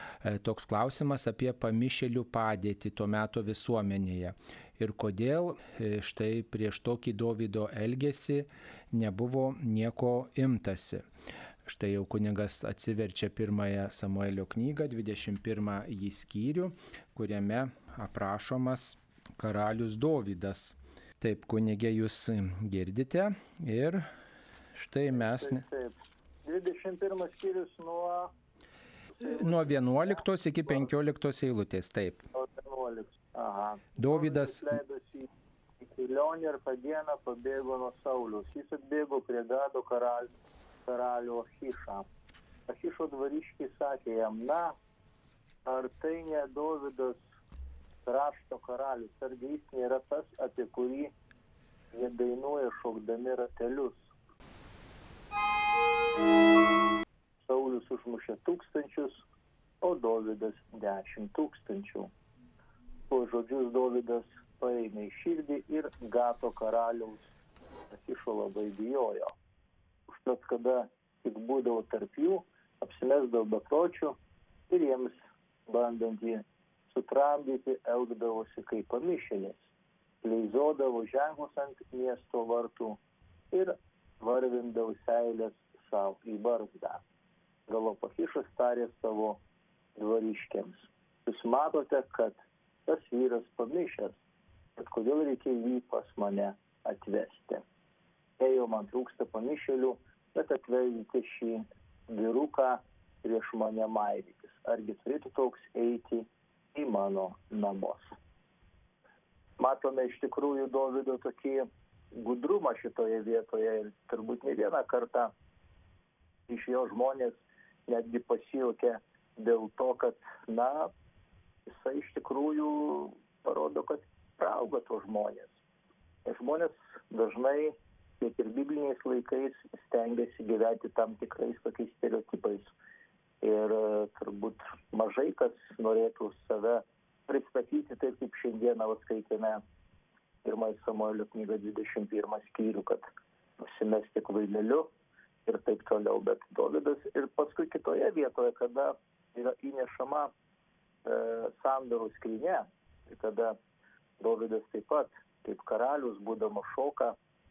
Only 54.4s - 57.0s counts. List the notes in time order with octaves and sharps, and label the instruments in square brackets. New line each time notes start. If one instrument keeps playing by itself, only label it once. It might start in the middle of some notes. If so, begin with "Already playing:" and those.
[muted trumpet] G#5 [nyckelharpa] C6 D#6
[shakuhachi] A#4
[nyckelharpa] G#3 E5 [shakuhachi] E4
[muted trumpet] C#6